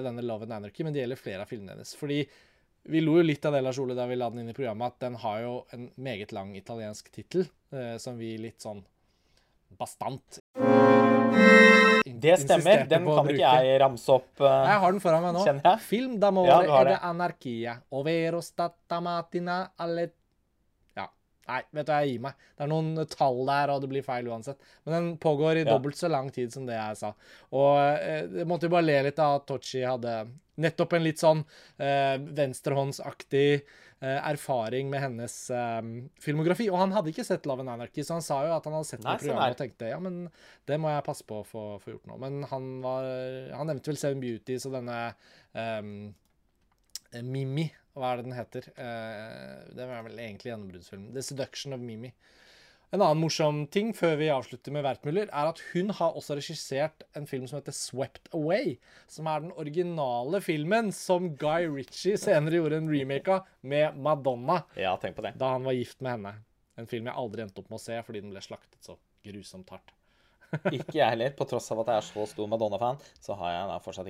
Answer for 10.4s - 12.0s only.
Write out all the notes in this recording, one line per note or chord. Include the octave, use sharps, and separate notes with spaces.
A#2 C#3 C4
G3 A3 A4 C5 E6 A#6